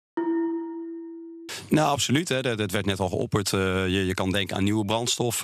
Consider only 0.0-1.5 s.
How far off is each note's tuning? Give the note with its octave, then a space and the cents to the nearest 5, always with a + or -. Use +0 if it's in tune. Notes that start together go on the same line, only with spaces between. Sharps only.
E4 +15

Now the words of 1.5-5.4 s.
Nou, absoluut. Hè. Dat, dat werd net al geopperd. Uh, je, je kan denken aan nieuwe brandstof.